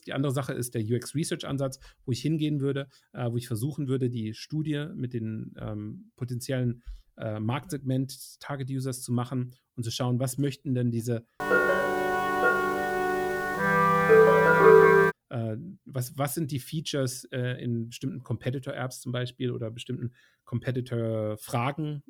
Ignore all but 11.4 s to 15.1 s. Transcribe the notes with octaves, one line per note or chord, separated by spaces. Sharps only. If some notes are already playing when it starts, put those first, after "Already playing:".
Already playing: D3 G3 D4 F#4
B4
C#5
B4
G2 E3 G3
A4
C#5
B4
G4
A4
G4